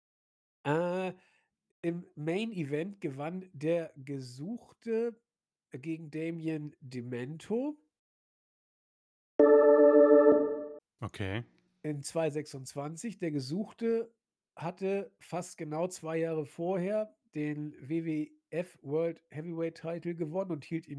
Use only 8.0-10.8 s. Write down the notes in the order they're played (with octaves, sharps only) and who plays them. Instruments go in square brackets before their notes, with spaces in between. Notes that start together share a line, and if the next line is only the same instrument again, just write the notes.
[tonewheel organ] D4 A4 D5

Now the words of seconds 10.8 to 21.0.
Okay. in 226. Der Gesuchte hatte fast genau zwei Jahre vorher den WWF World Heavyweight Title gewonnen und hielt ihn